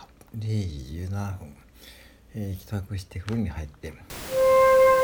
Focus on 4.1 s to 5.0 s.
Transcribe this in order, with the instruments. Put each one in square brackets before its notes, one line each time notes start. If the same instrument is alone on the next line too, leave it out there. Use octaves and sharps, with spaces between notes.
[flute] C5